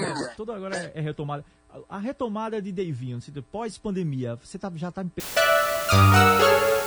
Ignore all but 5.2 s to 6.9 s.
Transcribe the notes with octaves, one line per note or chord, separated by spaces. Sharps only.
D5 E5 F#6
G2 D6 D#6 F6
A#4 F#5 E6
G#4 A4 C#5 F6